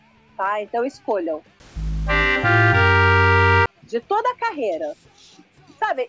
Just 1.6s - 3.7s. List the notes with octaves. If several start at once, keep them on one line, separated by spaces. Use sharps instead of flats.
G#1
C4 D4 G4
A2 F4 G4
F#2 G4 A#4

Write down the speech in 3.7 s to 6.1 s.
de toda a carreira, sabe?